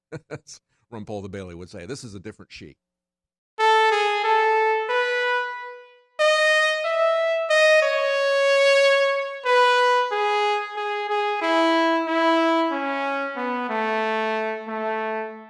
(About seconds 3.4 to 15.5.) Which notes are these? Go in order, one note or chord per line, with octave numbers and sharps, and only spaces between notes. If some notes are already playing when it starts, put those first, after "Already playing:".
A4
G#4
A4
B4
D#5
E5
D#5
C#5
B4
G#4
G#4
G#4
E4
E4
C#4
B3
A3
A3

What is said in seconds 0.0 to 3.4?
That's Rumpole the Bailey would say. This is a different she.